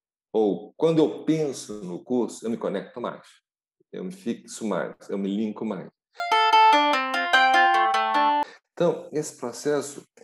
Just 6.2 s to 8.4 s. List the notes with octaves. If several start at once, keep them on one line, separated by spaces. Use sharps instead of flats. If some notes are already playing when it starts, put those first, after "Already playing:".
Already playing: F5
A4
A4
D4
C4
F4
C4 G5
F4
A3
A3
D4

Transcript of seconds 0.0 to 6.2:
ou quando eu penso no curso, eu me conecto mais, eu me fixo mais, eu me linko mais.